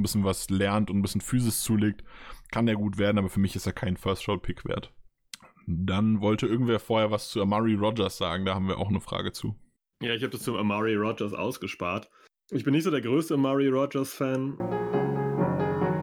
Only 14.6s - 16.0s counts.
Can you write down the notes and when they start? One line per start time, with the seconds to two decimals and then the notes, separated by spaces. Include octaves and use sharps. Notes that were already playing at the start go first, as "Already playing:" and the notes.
Already playing: A#1 A#2 F#3
14.71 G#4
14.93 C#2 C#3 F#3 G#4
15.16 G#4
15.38 F#1 F#2 D#3 F#3
15.60 G#4
15.81 D#3 F#3 F#4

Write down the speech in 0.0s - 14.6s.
ein bisschen was lernt und ein bisschen Physis zulegt, kann der gut werden, aber für mich ist er kein First-Round-Pick wert. Dann wollte irgendwer vorher was zu Amari Rogers sagen, da haben wir auch eine Frage zu. Ja, ich habe das zu Amari Rogers ausgespart. Ich bin nicht so der größte Amari Rogers-Fan.